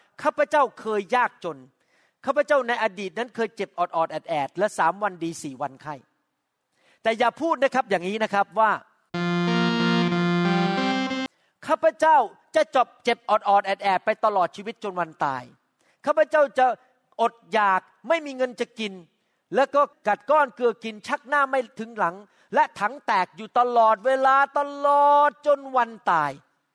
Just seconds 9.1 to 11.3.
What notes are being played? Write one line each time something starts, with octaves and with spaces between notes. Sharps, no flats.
F3
A#3
F3
F3
G3
C4
C4